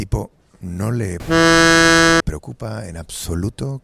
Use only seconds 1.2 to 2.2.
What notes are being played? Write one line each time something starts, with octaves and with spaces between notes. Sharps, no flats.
E3